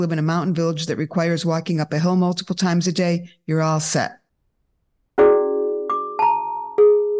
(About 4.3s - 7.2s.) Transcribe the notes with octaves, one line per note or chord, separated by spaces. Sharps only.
C#4 E4 F#4 G#4 D5 D6
D6
A5 A#5
G#4